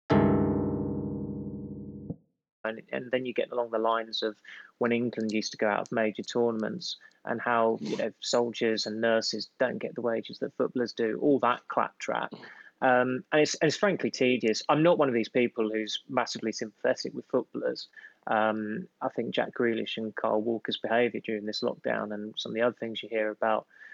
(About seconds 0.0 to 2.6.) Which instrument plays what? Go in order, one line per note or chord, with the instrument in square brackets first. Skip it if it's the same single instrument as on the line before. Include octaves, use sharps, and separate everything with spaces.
[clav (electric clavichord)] C#2 G2 D#3 A4 E5 G#5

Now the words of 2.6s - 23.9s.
And, and then you get along the lines of when England used to go out of major tournaments and how you know soldiers and nurses don't get the wages that footballers do all that claptrap. Um, and, it's, and it's frankly tedious. I'm not one of these people who's massively sympathetic with footballers. Um, I think Jack Grealish and Kyle Walker's behaviour during this lockdown and some of the other things you hear about